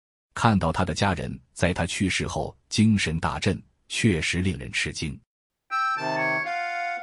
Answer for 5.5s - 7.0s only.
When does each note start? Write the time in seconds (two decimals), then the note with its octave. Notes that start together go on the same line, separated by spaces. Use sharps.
5.71 G5 E6
5.97 C3 D#3 A5
6.17 C#5
6.45 F4 F5 F#5